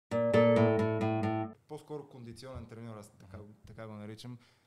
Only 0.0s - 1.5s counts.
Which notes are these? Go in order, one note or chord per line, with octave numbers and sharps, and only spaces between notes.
A#2
A#2 A4
A2
A2
A2
A2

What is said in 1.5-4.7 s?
по-скоро кондиционен тренер, аз така, така го наричам,